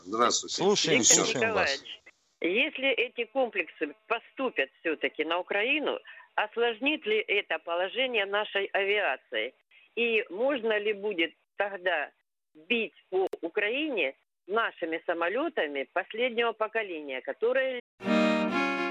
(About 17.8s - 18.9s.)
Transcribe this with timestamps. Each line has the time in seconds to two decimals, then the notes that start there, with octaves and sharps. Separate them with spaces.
18.02 G3 A#3 D#4
18.50 C#4 F4